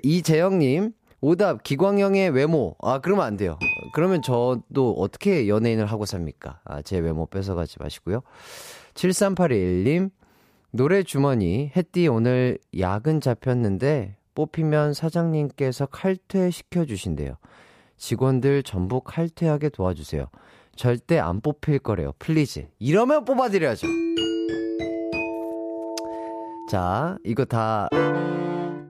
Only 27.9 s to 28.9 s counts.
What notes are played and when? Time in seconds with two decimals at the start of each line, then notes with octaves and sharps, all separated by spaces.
27.92 D3 G#3 A#3 F4 A4 B4
28.13 F3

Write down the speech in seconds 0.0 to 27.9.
이재영님, 오답, 기광형의 외모. 아, 그러면 안 돼요. 그러면 저도 어떻게 연예인을 하고 삽니까? 아, 제 외모 뺏어가지 마시고요. 7381님, 노래 주머니, 햇띠 오늘 야근 잡혔는데, 뽑히면 사장님께서 칼퇴시켜 주신대요. 직원들 전부 칼퇴하게 도와주세요. 절대 안 뽑힐 거래요. Please. 이러면 뽑아드려야죠. 자, 이거 다